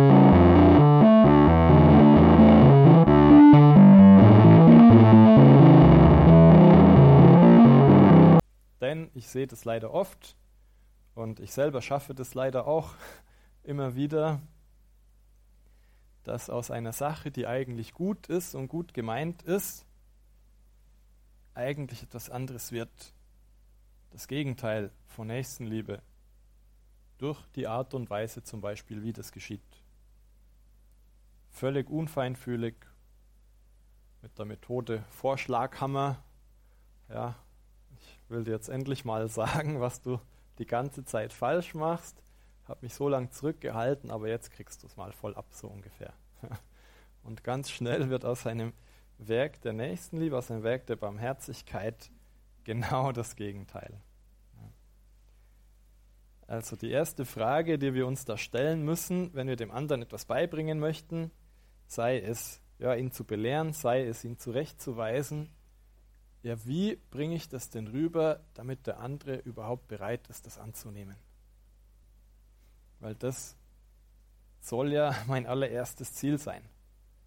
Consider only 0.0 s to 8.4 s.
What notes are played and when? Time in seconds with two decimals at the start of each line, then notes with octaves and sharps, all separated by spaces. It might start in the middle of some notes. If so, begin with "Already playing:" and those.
Already playing: C#3
0.10 G3
0.32 F2
0.55 D4
0.78 D3
1.01 A3
1.24 D2
1.47 E2
1.69 D3
1.92 A3
2.16 E2
2.38 A3
2.62 C#3
2.84 E3
3.07 D2
3.30 D4
3.53 D3
3.76 G3
3.98 G2
4.22 A2
4.44 E3
4.67 A#3
4.90 A2
5.12 A3
5.36 C#3
5.59 E3
5.82 C#2
6.04 E2
6.27 E3
6.50 G3
6.73 E2
6.96 C#3
7.19 F3
7.42 A#3
7.65 C#3
7.88 G2
8.10 E3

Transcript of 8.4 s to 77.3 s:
Denn ich sehe das leider oft und ich selber schaffe das leider auch immer wieder, dass aus einer Sache, die eigentlich gut ist und gut gemeint ist, eigentlich etwas anderes wird. Das Gegenteil von Nächstenliebe. Durch die Art und Weise zum Beispiel, wie das geschieht völlig unfeinfühlig mit der Methode Vorschlaghammer. Ja, ich will dir jetzt endlich mal sagen, was du die ganze Zeit falsch machst. Hab mich so lange zurückgehalten, aber jetzt kriegst du es mal voll ab, so ungefähr. Und ganz schnell wird aus einem Werk der Nächstenliebe, aus einem Werk der Barmherzigkeit genau das Gegenteil. Also die erste Frage, die wir uns da stellen müssen, wenn wir dem anderen etwas beibringen möchten, sei es, ja, ihn zu belehren, sei es, ihn zurechtzuweisen, ja, wie bringe ich das denn rüber, damit der andere überhaupt bereit ist, das anzunehmen? Weil das soll ja mein allererstes Ziel sein,